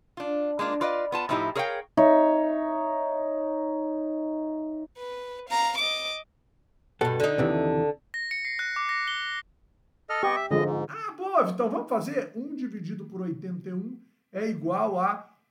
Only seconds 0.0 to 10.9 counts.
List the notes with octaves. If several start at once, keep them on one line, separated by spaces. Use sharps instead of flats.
D4 F4
G#3 A#3 D4 F4
F4 B4 D5 D#5 F5
B3 F4 A5
A2 F3 D#4 E4 G4
G#4 A#4 C#5 E5 F5 G5
D#4 C#5 E5
B4
F5 A#5
D#5 D6
G2 B2 F#4 A4
D3 D#4
D#2 C3 E3
A#6
C#7
C7
F#6
D6
A#6
G7
A4 D#5 F6
B3 G4 D#5 C#6
E5
F#2 D3 F3 G#3 D#5
G#2